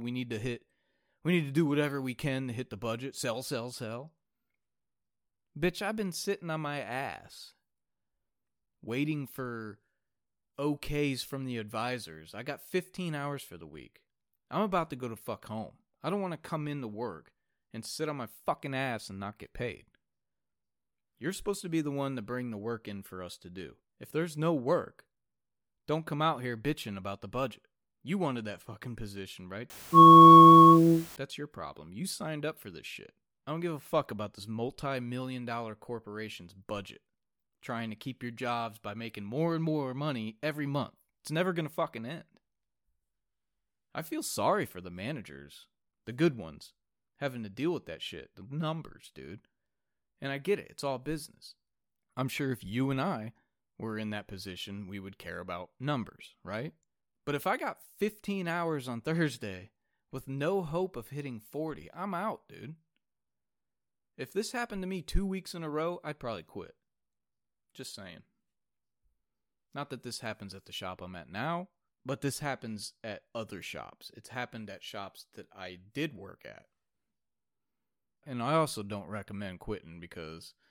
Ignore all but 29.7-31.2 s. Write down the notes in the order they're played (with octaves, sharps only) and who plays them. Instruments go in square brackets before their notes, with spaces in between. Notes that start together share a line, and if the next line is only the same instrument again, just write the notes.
[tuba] E3 [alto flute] C#6